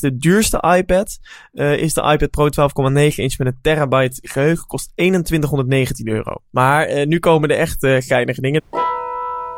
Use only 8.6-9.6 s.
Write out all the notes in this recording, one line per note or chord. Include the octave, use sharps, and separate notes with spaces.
B4 E5 A#5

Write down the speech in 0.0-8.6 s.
De duurste iPad uh, is de iPad Pro 12,9 inch met een terabyte geheugen. Kost 2119 euro. Maar uh, nu komen de echt geinige dingen.